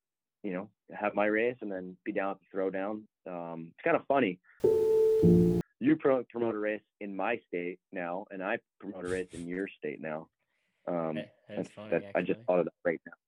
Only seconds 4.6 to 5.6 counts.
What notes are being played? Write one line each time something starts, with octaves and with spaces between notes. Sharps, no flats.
A4
A#1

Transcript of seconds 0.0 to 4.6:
you know have my race and then be down at the throwdown. Um, it's kind of funny